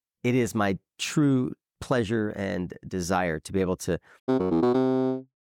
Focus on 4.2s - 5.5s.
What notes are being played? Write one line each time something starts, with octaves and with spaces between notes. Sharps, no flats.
C3
F#2
E2
B2
C3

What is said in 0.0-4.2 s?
it is my true pleasure and desire to be able to